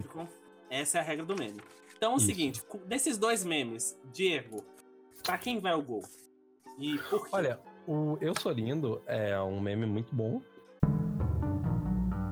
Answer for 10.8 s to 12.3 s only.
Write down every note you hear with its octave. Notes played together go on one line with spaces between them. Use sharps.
D3 E3 G#3
D#2 G#2 B2
F#2 C#3 D4
G#1 A#2 D#3 F3
A#1 F#3
G2